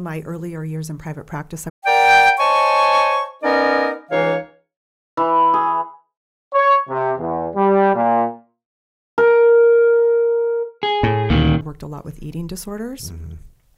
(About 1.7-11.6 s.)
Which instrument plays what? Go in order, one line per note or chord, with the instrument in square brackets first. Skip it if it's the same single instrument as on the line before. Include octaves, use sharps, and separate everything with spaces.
[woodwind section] A#4 D5 F#5 G5
C5 C#5 D#5 G#5 A5 C#6
B3 C#4 D#4 A#4 D5 D#5
C#2 E3 D#4 C#5 F5
[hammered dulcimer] E3
G#4
[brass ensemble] C#5
C3
E2
G3
A#2
[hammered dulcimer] A#4
[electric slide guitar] G#4
[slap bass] A2
[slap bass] D2 [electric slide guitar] A#2 D#3